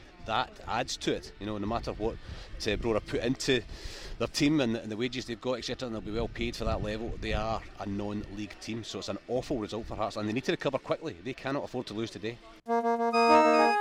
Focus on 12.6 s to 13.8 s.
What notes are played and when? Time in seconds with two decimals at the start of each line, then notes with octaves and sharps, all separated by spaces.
12.68 A#3
12.83 A#3
12.98 A#3
13.13 A#3 D#6
13.29 D#4
13.34 E6
13.44 A#3
13.53 D#6
13.58 G#4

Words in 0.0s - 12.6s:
that adds to it. You know, no matter what uh, Brora put into their team and, and the wages they've got, etc., and they'll be well paid for that level. They are a non-league team, so it's an awful result for Hearts, and they need to recover quickly. They cannot afford to lose today.